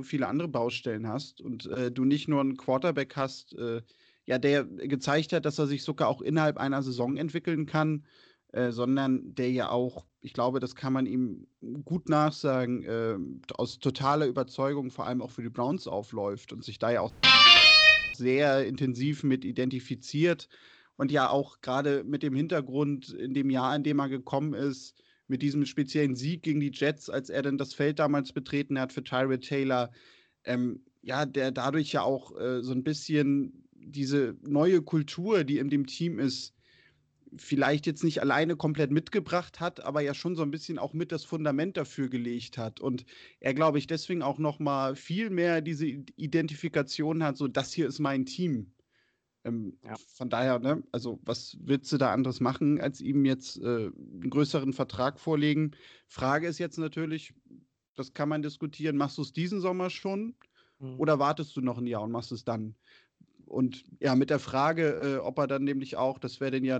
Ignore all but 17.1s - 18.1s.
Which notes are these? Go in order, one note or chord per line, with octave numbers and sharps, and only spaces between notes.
C4
D5
F4
D#5